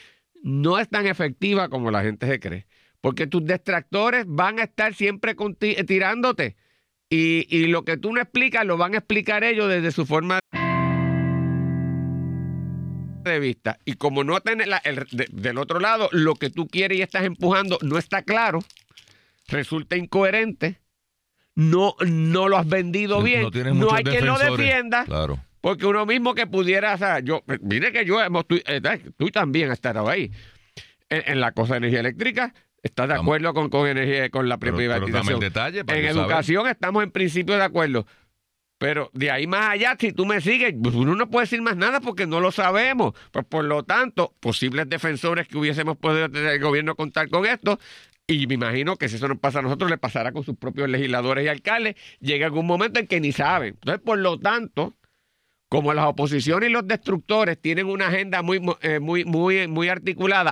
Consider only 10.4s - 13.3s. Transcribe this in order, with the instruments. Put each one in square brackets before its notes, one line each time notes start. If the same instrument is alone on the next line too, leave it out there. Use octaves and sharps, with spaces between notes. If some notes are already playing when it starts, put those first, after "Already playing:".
[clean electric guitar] F2 C3 G3 E4 F#4 C6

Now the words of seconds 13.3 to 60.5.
de vista. Y como no tenés la- el- de- del otro lado, lo que tú quieres y estás empujando no está claro, resulta incoherente, no, no lo has vendido bien, no, muchos hay quien lo defienda, Claro. porque uno mismo que pudiera, o sea, yo, mire que yo hemos, tú, eh, tú también has estado ahí, en, en la cosa de energía eléctrica. ¿Estás de acuerdo con, con energía, con la Pero- privatización? el detalle para en saber. educación estamos en principio de acuerdo. Pero de ahí más allá, si tú me sigues, pues uno no puede decir más nada porque no lo sabemos. Pues por lo tanto, posibles defensores que hubiésemos podido tener el gobierno contar con esto, y me imagino que si eso nos pasa a nosotros, le pasará con sus propios legisladores y alcaldes, llega algún momento en que ni saben. Entonces, por lo tanto, como las oposiciones y los destructores tienen una agenda muy, eh, muy, muy, muy articulada